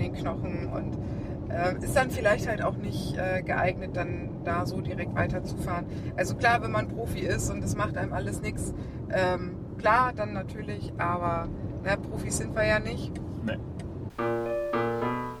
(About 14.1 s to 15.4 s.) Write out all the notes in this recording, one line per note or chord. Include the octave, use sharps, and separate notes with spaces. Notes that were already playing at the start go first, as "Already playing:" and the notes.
A#2 F4
D5
A#2 A4
B2 A4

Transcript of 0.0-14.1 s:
den Knochen und äh, ist dann vielleicht halt auch nicht äh, geeignet, dann da so direkt weiterzufahren. Also klar, wenn man Profi ist und es macht einem alles nichts, ähm, klar, dann natürlich, aber ne, Profis sind wir ja nicht. Nee.